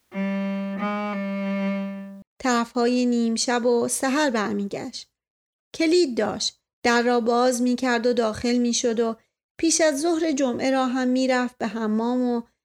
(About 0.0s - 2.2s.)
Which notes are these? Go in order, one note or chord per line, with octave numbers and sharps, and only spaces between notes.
G3
G#3
G3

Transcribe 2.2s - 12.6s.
طرفهای نیم شب و سحر برمیگشت. کلید داشت. در را باز می کرد و داخل می شد و پیش از ظهر جمعه را هم می رفت به حمام و